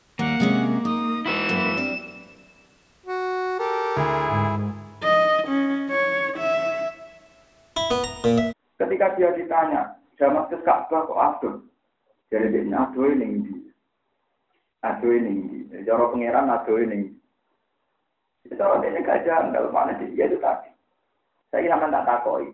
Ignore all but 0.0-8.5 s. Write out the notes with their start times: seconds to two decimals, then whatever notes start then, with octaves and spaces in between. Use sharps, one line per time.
0.19 D#2 G3 A#3 F#5
0.40 C3 G#3 C#4
0.85 D#4 D#6
1.26 E4 F#4 B4 E7
1.49 F#2 A#3
1.77 G3 C4 D4
3.06 F#4
3.59 G4 A4 A#4
3.97 D2 E4 G#4
4.26 G#2
5.03 D#5
5.47 C#4
5.90 C#5
6.37 E5
7.77 E4
7.91 B3
8.04 A#5
8.24 A#2
8.38 E5